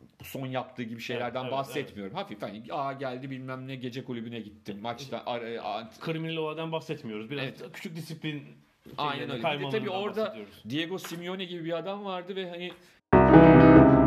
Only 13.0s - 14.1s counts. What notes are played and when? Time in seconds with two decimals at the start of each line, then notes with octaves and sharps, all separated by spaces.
13.13 C2 F#4
13.28 D#4
13.33 E3
13.44 D#4
13.54 C3
13.60 D#4
13.76 C#2 E4